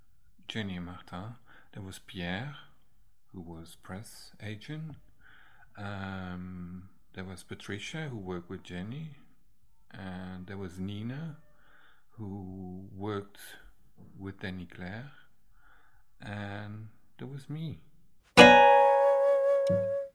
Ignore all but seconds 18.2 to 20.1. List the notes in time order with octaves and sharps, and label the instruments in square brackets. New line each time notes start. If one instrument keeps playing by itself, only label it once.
[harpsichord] B3 D4 F5 [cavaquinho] B4 G#5 A#5 [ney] C#5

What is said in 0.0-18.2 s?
Jenny and Martin. There was Pierre, who was press agent. Um, there was Patricia, who worked with Jenny, and there was Nina, who worked with Danny Claire, and there was me.